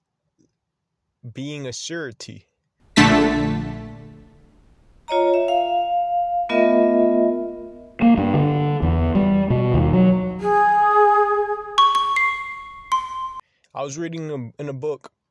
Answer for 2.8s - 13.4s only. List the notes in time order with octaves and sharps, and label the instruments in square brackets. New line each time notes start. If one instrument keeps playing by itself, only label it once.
[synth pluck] A#1 D3 A3 A5 B6
[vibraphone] F4 C#5 D#5 A#5
E5
F5
A3 B3 F4 A#4 D#5 E5
[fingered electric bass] A#3
G2
D3
E2
G3
B2
D#2
F#3
[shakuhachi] G#4
[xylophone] C#6
C#6
C7
C6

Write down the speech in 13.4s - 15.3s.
I was reading a, in a book